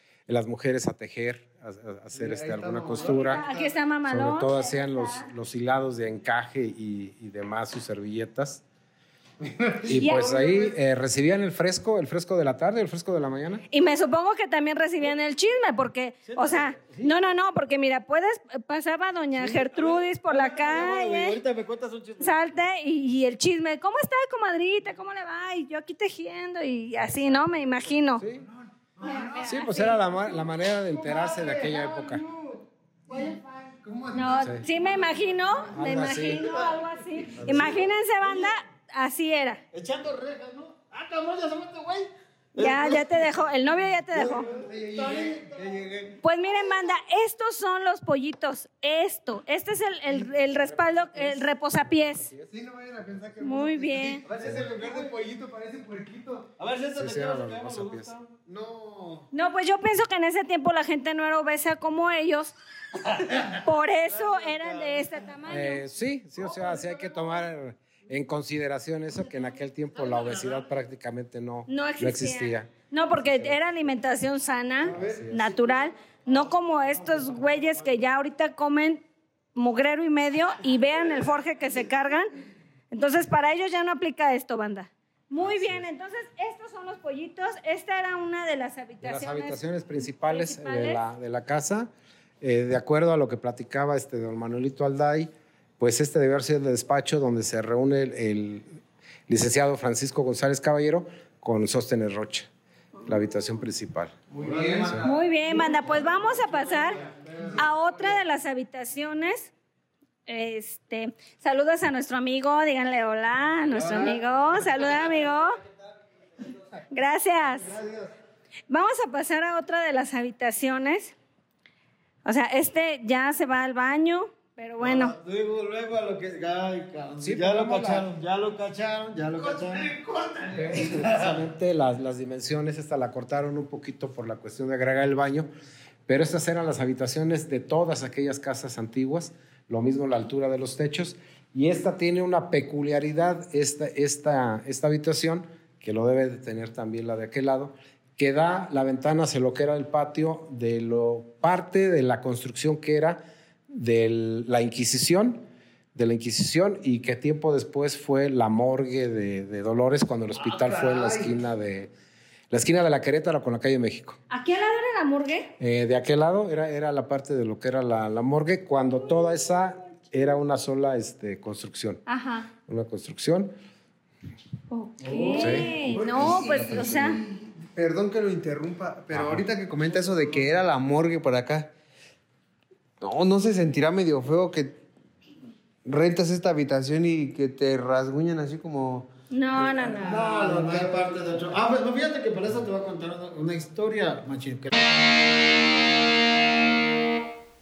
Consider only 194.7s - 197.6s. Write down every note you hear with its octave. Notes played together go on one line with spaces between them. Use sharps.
A#3 D#4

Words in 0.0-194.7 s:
las mujeres a tejer, a, a hacer este, alguna Mamalón. costura. Aquí está Mamalón. Sobre todo hacían los, los hilados de encaje y, y demás, sus servilletas. Y pues ahí- eh, recibían el fresco, el fresco de la tarde, el fresco de la mañana. Y me supongo que también recibían el chisme, porque, o sea, no, no, no, porque mira, puedes, pasaba doña Gertrudis por la calle, Ahorita me cuentas un chiste. salta y, y el chisme, ¿cómo está, comadrita? ¿Cómo le va? Y yo aquí tejiendo y así, ¿no? Me imagino. Sí, sí pues era la, la manera de enterarse de aquella época. No, sí, me imagino, me imagino algo así. Imagínense, banda, así era. Echando rejas, ¿no? Ah, cabrón, ya se mete, güey. Ya, ya te dejó, el novio ya te dejó. Pues miren, banda, estos son los pollitos. Esto, este es el, el, el respaldo, el reposapiés. Sí, no vayan a pensar que. Muy bien. A veces en lugar de pollito parece puerquito. A ver, reposapiés. nos gusta. No. No, pues yo pienso que en ese tiempo la gente no era obesa como ellos. Por eso eran de este tamaño. Eh, sí, sí, o sea, sí hay que tomar en consideración eso, que en aquel tiempo la obesidad prácticamente no, No existía. existía. No, porque era alimentación sana, natural, no como estos güeyes que ya ahorita comen mugrero y medio y vean el forje que se cargan. Entonces, para ellos ya no aplica esto, banda. Muy bien, entonces estos son los pollitos. Esta era una de las De habitaciones. las habitaciones principales, De, principales. la, de la casa, eh, de acuerdo a lo que platicaba este don Manuelito Alday, pues este debe haber sido el despacho donde se reúne el, el licenciado Francisco González Caballero con Sóstenes Rocha, la habitación principal. Muy bien. Muy bien, banda, pues vamos a pasar a otra de las habitaciones. Este, saludos a nuestro amigo, díganle hola a nuestro amigo, saluda amigo. Gracias. Vamos a pasar a otra de las habitaciones. O sea, este ya se va al baño, pero bueno. Luego, luego a lo que. Ay, cabrón, Sí, ya lo pongamos la- cacharon, ya lo cacharon, ya lo cacharon. Precisamente las, las dimensiones, esta la cortaron un poquito por la cuestión de agregar el baño, pero estas eran las habitaciones de todas aquellas casas antiguas, lo mismo la altura de los techos, y esta tiene una peculiaridad, esta, esta, esta habitación, que lo debe de tener también la de aquel lado, que da la ventana hacia lo que era el patio de lo parte de la construcción que era de la Inquisición, de la Inquisición y que tiempo después fue la morgue de, de Dolores cuando el hospital fue en la esquina de la esquina de la Querétaro con la calle México. ¿Aquí al lado era la morgue? Eh, de aquel lado era, era la parte de lo que era la, la morgue cuando toda esa era una sola este, construcción, Ajá. una construcción. Ok. Sí. No, pues, o sea, Perdón que lo interrumpa, pero ahorita que comenta eso de que era la morgue por acá, no, no se sentirá medio feo que rentas esta habitación y que te rasguñan así como... no, no, no. No, no, no hay parte de otro. Ah, pues fíjate que para eso te voy a contar una, una historia, machín, que